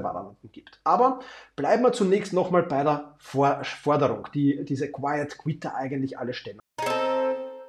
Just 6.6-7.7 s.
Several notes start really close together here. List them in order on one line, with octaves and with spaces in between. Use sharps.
D#4 G#4 C4 A4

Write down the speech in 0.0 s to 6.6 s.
Varianten gibt. Aber bleiben wir zunächst nochmal bei der Forderung, die diese Quiet Quitter eigentlich alle stellen.